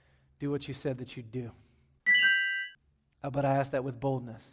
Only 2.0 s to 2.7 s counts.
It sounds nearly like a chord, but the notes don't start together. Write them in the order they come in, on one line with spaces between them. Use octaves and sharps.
B6 G#6 F#7 F7 G6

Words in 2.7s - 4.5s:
Uh, but I ask that with boldness.